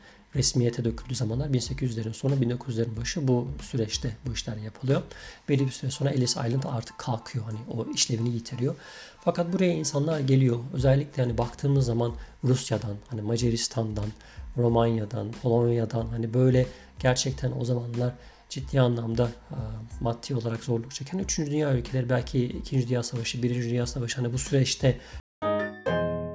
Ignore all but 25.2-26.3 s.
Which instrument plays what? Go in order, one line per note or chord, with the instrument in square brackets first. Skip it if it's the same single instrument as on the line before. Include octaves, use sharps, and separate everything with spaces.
[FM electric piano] G2 [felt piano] G#3 D#4
[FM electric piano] F#4 [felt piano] A6
[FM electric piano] F2 B2 E3 [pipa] G#3 C5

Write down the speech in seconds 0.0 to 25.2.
resmiyete döküldüğü zamanlar 1800'lerin sonu 1900'lerin başı bu süreçte bu işler yapılıyor. Belli bir süre sonra Ellis Island artık kalkıyor. Hani o işlevini yitiriyor. Fakat buraya insanlar geliyor. Özellikle hani baktığımız zaman Rusya'dan, hani Macaristan'dan, Romanya'dan, Polonya'dan hani böyle gerçekten o zamanlar ciddi anlamda e, maddi olarak zorluk çeken 3. Dünya ülkeleri belki 2. Dünya Savaşı, 1. Dünya Savaşı hani bu süreçte